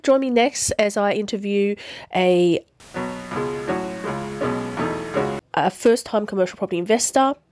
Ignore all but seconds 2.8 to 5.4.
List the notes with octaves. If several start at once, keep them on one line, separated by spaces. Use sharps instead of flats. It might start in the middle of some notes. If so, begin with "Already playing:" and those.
B2 F#3 B3
C#2 B2 G#3
A2 F#3 C#4 F#4
C#2 C#3 G#3
B1 B2 G#3 C#4
E2 B2 A3 D#4
C#2 C#3 G#3 C#4 F#4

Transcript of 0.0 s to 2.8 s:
Join me next as I interview a,